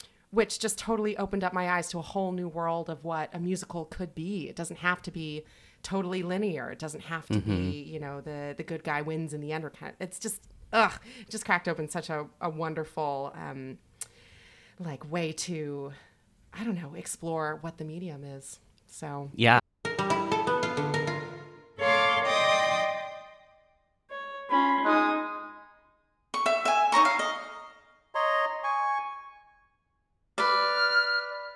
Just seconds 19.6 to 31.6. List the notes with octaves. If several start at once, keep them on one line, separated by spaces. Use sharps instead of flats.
A#4
G3
E4
A4
B3
F4
D3
A#4
F4
A4 C#5 F5 C6 D6
D5 D#5 G5 C6 D6 D#6
C#5
C#4 F4 B5
G#3 D#4 D#6
C#6
E5
E5 G#5
D#4 C#5 A#5 C#6
F5
D#5
C#5 D#5 A#5 C6
G#5 C#6
B4 D5 F6